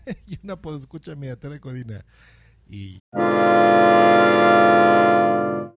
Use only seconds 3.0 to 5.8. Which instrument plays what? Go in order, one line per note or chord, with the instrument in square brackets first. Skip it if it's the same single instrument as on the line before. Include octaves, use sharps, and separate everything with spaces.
[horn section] G#2 B2 D3 F4 D5 F5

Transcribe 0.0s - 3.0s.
y una escucha mi Codina. Y